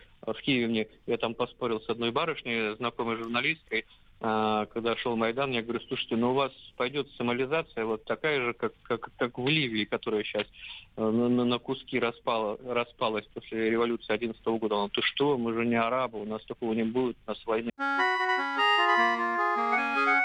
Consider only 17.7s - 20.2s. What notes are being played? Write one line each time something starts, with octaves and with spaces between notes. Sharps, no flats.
C#4
F#4 B5
F#4
B5
C#4
G#4 A#5
F4
B5
A#3
F4
G#4
A#3
F#5
C#4 G#5
G#4
F#5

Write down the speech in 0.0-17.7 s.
в Киеве мне, я там поспорил с одной барышней, знакомой журналисткой, когда шел Майдан, я говорю, слушайте, ну у вас пойдет сомализация вот такая же, как, как, как в Ливии, которая сейчас э, на, на куски распала, распалась после революции 11 года. Он, ты что, мы же не арабы, у нас такого не будет, у нас войны